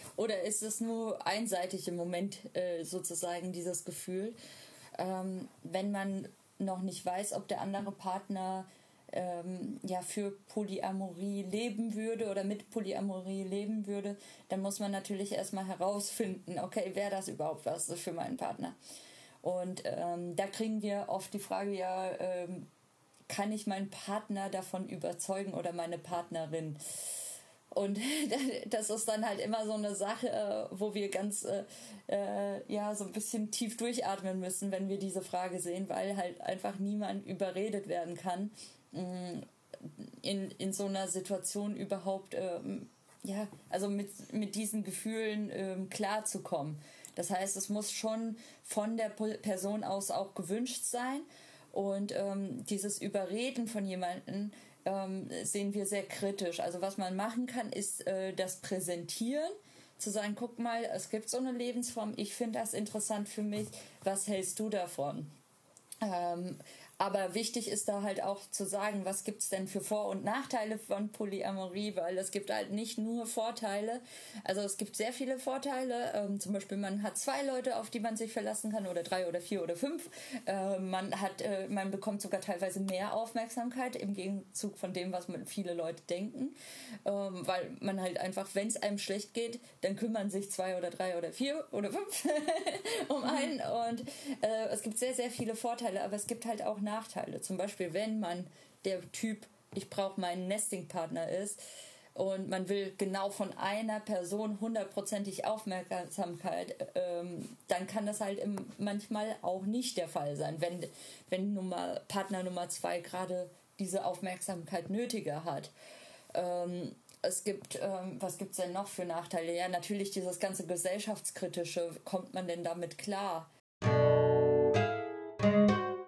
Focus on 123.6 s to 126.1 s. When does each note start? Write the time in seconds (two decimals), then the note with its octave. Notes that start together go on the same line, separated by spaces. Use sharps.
123.82 F#2 B2 D3
124.74 E4 G#4 F5
125.39 C#3 G#3
125.68 F#4 C5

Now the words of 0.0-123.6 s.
oder ist es nur einseitig im Moment äh, sozusagen dieses Gefühl? Ähm, wenn man noch nicht weiß, ob der andere Partner ähm, ja für Polyamorie leben würde oder mit Polyamorie leben würde, dann muss man natürlich erstmal herausfinden, okay, wäre das überhaupt was für meinen Partner? Und ähm, da kriegen wir oft die Frage ja, ähm, kann ich meinen Partner davon überzeugen oder meine Partnerin? Und das ist dann halt immer so eine Sache, äh, wo wir ganz, äh, äh, ja, so ein bisschen tief durchatmen müssen, wenn wir diese Frage sehen, weil halt einfach niemand überredet werden kann, mm, in, in so einer Situation überhaupt, ähm, ja, also mit, mit diesen Gefühlen ähm, klarzukommen. Das heißt, es muss schon von der Person aus auch gewünscht sein und ähm, dieses Überreden von jemandem ähm, sehen wir sehr kritisch. Also was man machen kann, ist äh, das Präsentieren, zu sagen, guck mal, es gibt so eine Lebensform, ich finde das interessant für mich, was hältst du davon? Ähm, aber wichtig ist da halt auch zu sagen, was gibt es denn für Vor- und Nachteile von Polyamorie, weil es gibt halt nicht nur Vorteile. Also es gibt sehr viele Vorteile. Ähm, zum Beispiel man hat zwei Leute, auf die man sich verlassen kann, oder drei oder vier oder fünf. Äh, man hat, äh, man bekommt sogar teilweise mehr Aufmerksamkeit im Gegenzug von dem, was man viele Leute denken, ähm, weil man halt einfach, wenn es einem schlecht geht, dann kümmern sich zwei oder drei oder vier oder fünf um einen. Und äh, es gibt sehr sehr viele Vorteile, aber es gibt halt auch Nachteile. Zum Beispiel, wenn man der Typ, ich brauche meinen Nesting-Partner ist und man will genau von einer Person hundertprozentig Aufmerksamkeit, ähm, dann kann das halt im, manchmal auch nicht der Fall sein, wenn, wenn Nummer, Partner Nummer zwei gerade diese Aufmerksamkeit nötiger hat. Ähm, es gibt, ähm, was gibt es denn noch für Nachteile? Ja, natürlich dieses ganze gesellschaftskritische, kommt man denn damit klar?